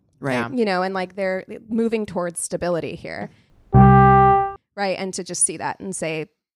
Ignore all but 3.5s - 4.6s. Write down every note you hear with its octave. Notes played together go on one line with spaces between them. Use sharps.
C2 G4